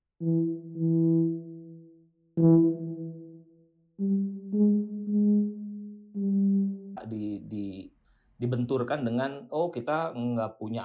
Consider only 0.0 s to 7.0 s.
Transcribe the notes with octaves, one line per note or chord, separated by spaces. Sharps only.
E3
E3
E3
G3
G#3
G#3
G3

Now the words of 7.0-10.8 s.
di, di dibenturkan dengan oh kita nggak punya